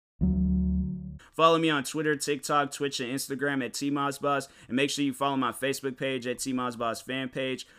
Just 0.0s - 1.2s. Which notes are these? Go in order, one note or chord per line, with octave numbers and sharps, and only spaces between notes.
D2 F#3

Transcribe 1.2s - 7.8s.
Follow me on Twitter, TikTok, Twitch, and Instagram at TMossBoss. And make sure you follow my Facebook page at TMossBoss fan page.